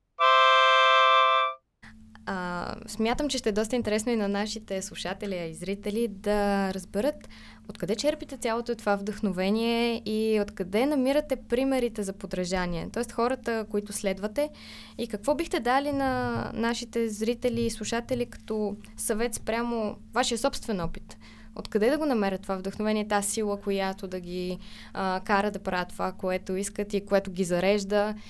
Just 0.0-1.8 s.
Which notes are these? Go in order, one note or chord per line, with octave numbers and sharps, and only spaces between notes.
C5 E5 D6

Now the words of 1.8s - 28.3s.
А, смятам, че ще е доста интересно и на нашите слушатели и зрители да разберат откъде черпите цялото това вдъхновение и откъде намирате примерите за подражание. Тоест хората, които следвате и какво бихте дали на нашите зрители и слушатели като съвет спрямо вашия собствен опит. Откъде да го намерят това вдъхновение, тази сила, която да ги а, кара да правят това, което искат и което ги зарежда